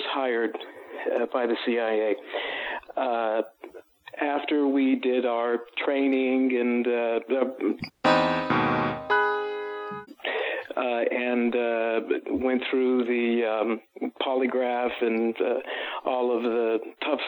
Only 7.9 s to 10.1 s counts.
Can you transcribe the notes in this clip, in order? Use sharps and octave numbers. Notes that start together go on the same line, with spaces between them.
E2 C4 D#4 B4
D#2 G#2 B2
G#4 B5 F#6